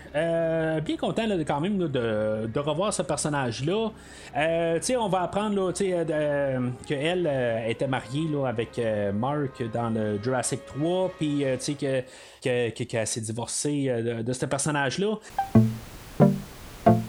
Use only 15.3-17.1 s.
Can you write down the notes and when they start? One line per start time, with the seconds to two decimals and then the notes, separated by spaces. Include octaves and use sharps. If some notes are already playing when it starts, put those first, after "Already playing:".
15.38 G5
15.55 A#2 A3
16.20 D3 G3 A#3
16.86 A#2 F3 A3 F5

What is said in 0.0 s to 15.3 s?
Euh, bien content quand même de, revoir ce personnage-là. Euh, on va apprendre qu'elle était mariée avec Mark dans le Jurassic 3, puis que qu'elle s'est divorcée de, ce personnage-là.